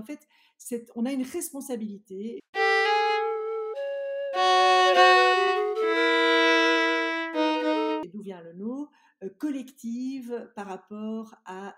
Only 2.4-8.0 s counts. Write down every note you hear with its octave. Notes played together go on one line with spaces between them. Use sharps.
G4 A4
G#4
C#5
F#4
C#5
F#4 C5
B4
G4
G#4
A4
E4
A#4
D#4 B4
B4
D#4
A4